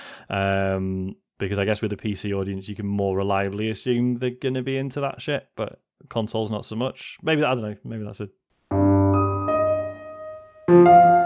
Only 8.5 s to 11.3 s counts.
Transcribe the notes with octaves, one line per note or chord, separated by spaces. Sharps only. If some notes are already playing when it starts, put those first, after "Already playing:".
G2
D#6
D#5
F3
F5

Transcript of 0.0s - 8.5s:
Um, because I guess with the PC audience, you can more reliably assume they're going to be into that shit, but consoles not so much. Maybe I don't know. Maybe that's a